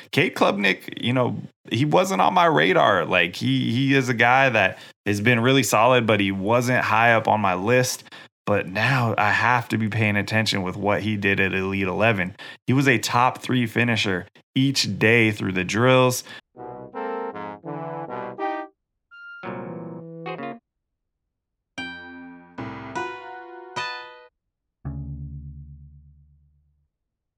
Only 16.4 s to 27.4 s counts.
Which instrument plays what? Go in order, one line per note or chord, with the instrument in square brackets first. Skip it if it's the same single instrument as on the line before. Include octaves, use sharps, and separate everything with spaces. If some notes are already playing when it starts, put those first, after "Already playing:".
[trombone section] C2 B2
G#3 A#3 C4 A4 A#4
F2 G#2
D3 E3
C2 B2
D#4 E4 G4
[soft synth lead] F6
[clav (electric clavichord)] C2 A#2 F#3
[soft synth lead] E3
[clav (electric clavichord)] F#4 G#4 C5
[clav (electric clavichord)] C#3 F4 [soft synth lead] A#3
[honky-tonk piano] F2 [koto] G5
[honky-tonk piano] C2 A2
[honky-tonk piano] F4 F#4 A#5 [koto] B4
[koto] B4 D#5 A5
[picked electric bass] D2 C#3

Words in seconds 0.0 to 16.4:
Cade Klubnik, you know, he wasn't on my radar. Like he he is a guy that has been really solid, but he wasn't high up on my list. But now I have to be paying attention with what he did at Elite 11. He was a top three finisher each day through the drills,